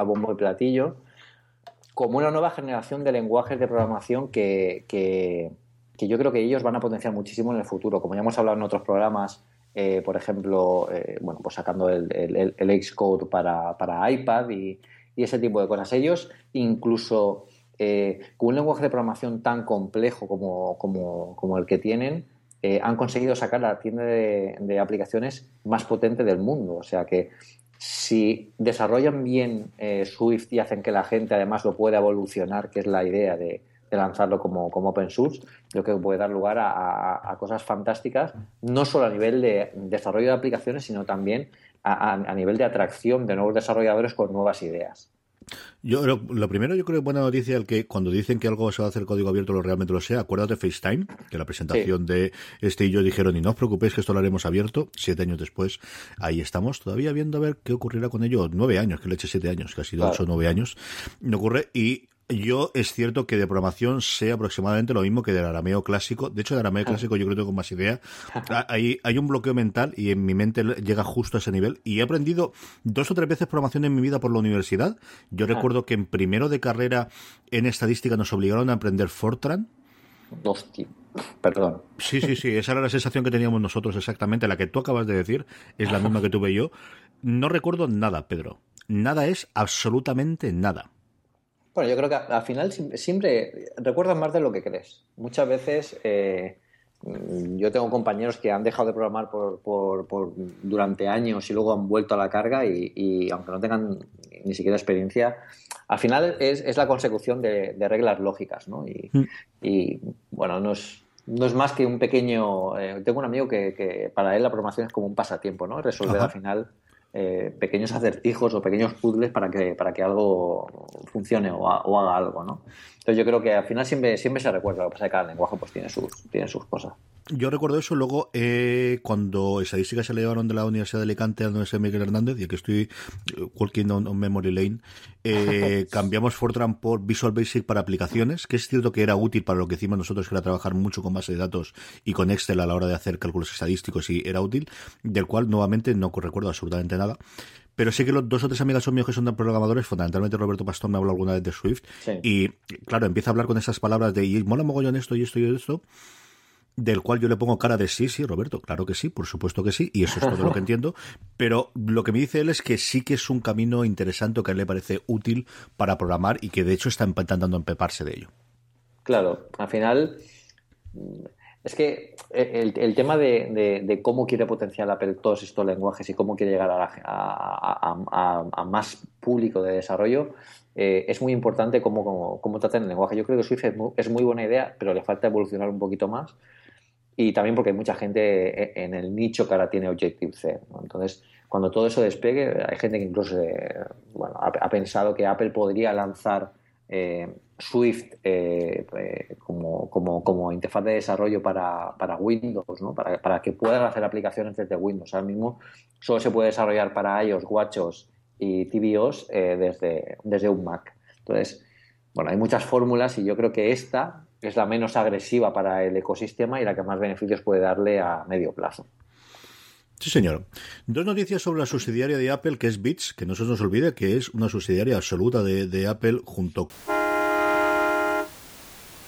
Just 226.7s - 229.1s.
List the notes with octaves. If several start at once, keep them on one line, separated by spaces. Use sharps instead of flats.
D#4 F4 G#4